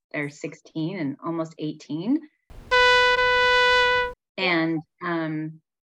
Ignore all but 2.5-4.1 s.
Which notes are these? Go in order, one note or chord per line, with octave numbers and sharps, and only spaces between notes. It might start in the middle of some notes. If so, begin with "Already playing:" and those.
B4
B4